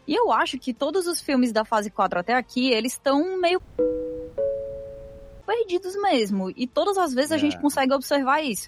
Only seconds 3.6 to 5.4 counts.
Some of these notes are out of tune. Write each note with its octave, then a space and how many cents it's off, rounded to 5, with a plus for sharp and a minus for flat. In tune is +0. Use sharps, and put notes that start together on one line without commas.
D#4 +0 B4 +0
A4 -5 C#5 +0